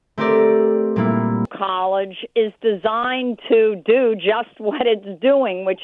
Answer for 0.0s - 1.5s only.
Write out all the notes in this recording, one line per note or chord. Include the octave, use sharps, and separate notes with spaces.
A3 C4 G4 A#4 D5
A#2 G3 A#3 E4